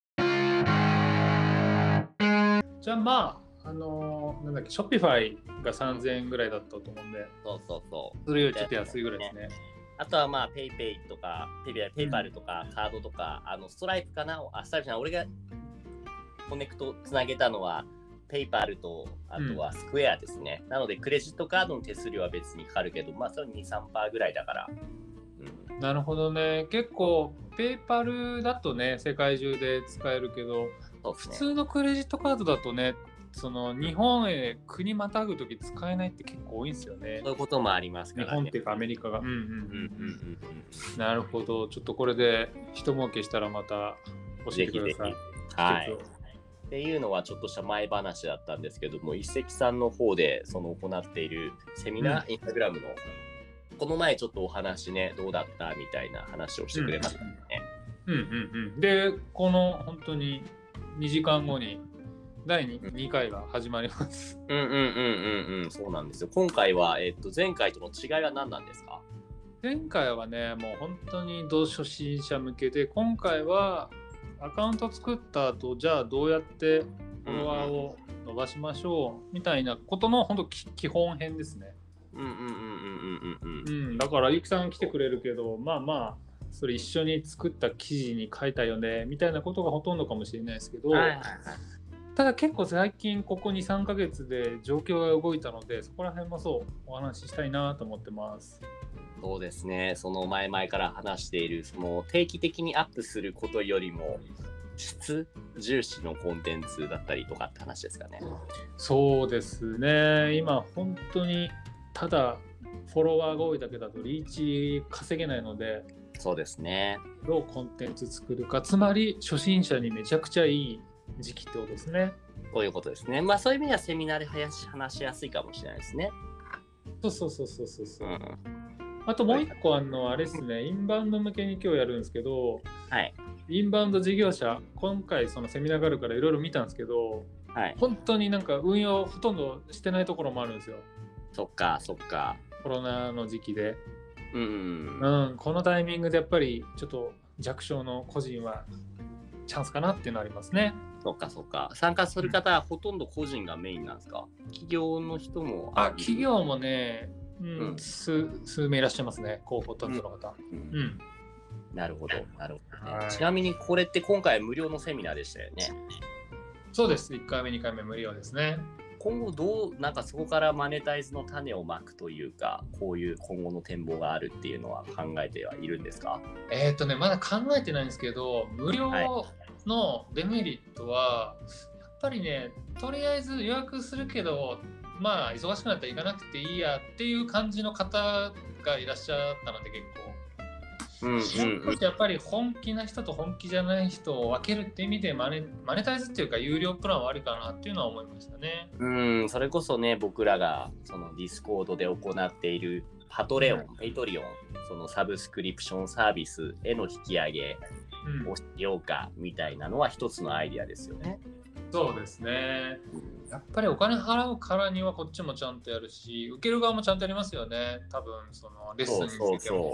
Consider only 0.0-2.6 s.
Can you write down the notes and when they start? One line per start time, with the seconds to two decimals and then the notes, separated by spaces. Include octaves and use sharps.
0.19 C#2 F4
0.66 G#2 D#3
2.21 G#3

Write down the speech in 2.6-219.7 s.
じゃあまああのーなんだっけ Shopify が3000円ぐらいだったと思うんでそうそうそう。それよりちょっと安いぐらいですね。あとはまあ、 PayPayとか、 PayPay PayPal とか、カードとか、あの、ストライプかな？あ、ストライプじゃない、俺がコネクトつなげたのは、PayPalと、あとは Square ですね。なので、クレジットカードの手数料は別にかかるけど、まあ、それ2、3%ぐらいだから。うん、なるほどね結構 PayPalだとね世界中で使えるけどね。通のクレジットカードだとねその日本へ国またぐ時使えないって結構多いんですよね。そういうこともありますからね。日本って。いうかアメリカが。うんうんうんうんうん。なるほど。ちょっとこれで一儲けしたらまた教えてください。ぜひぜひ。はい。っていうのはちょっとした前話だったんですけども、一石さんの方でその行っているセミナー、インスタグラムの、この前ちょっとお話ね、どうだったみたいな話をしてくれましたね。うんうんうん。でこの本当に 2時間後に 第 2, 2回が始まりますうんうんうんうんうん、そうなんですよ。今回は、えっと、前回との違いは何なんですか？前回はねもう本当に同初心者向けで今回はアカウント作った後じゃあどうやってフォロワーを伸ばしましょうみたいなことの本当き基本編ですね、うんうんうんうんうんうんうん。うん、だからゆきさん来てくれるけどまあまあそれ一緒に作った記事に書いたよねみたいなことがほとんどかもしれないですけど、はいはいはい。ただ結構最近ここ23ヶ月で状況が動いたのでそこら辺もそうお話ししたいなと思ってます。そうですね。その前々から話している、その定期的にアップすることよりも、質重視のコンテンツだったりとかって話ですかね。そうですね今本当にただフォロワーが多いだけだとリーチ稼げないのでそうですね。どうコンテンツ作るかつまり初心者にめちゃくちゃいい時期ってことですね。そういうことですね。まあそういう意味ではセミナーで話し話しやすいかもしれないですね。そうそうそうそうそうそうう。ん。あともう一個あのあれですねインバウンド向けに今日やるんですけどはい。インバウンド事業者今回そのセミナーがあるからいろいろ見たんですけどはい。本当になんか運用ほとんどしてないところもあるんですよそっか、そっか。コロナの時期で、うんうん。うん、このタイミングでやっぱりちょっと弱小の個人はチャンスかなっていうのはありますねそっか、そっか。参加する方はほとんど個人がメインなんですか？企業の人もあ企業もね、うんうん。数数名いらっしゃいますね広報担当の方。うん。うん、なるほど、なるほどね、はい。ちなみにこれって今回無料のセミナーでしたよね？そうです。1回目2回目無料ですね。今後どう、なんかそこからマネタイズの種をまくというか、こういう今後の展望があるっていうのは考えてはいるんですか？えっ、とねまだ考えてないんですけど無料のデメリットは、やっぱりねとりあえず予約するけどまあ忙しくなったら行かなくていいやっていう感じの方がいらっしゃったので結構。うんうんうん。やっぱり本気な人と本気じゃない人を分けるって意味でマネマネタイズっていうか有料プランはありかなっていうのは思いましたね。うん、それこそね、僕らがその Discord で行っている Patreon、Patreon、そのサブスクリプションサービスへの引き上げうんをしようかみたいなのは一つのアイディアですよね。そうですね。うんやっぱりお金払うからにはこっちもちゃんとやるし、受ける側もちゃんとやりますよね。多分そのレッスンにつそういても。